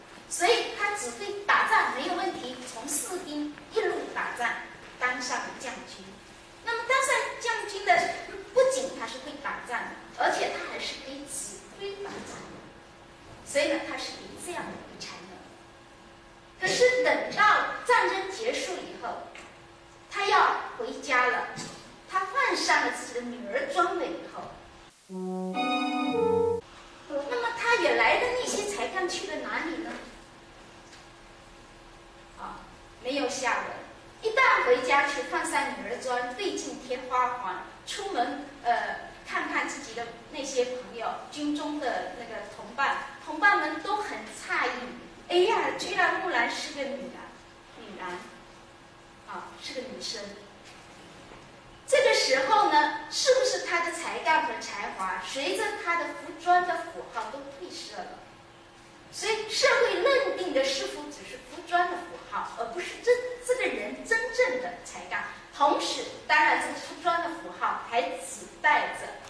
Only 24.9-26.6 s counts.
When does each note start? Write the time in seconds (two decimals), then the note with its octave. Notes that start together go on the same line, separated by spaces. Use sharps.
25.11 F#3
25.55 B3 C4 D4 F#5 D#6
26.13 F#2 A4 A#4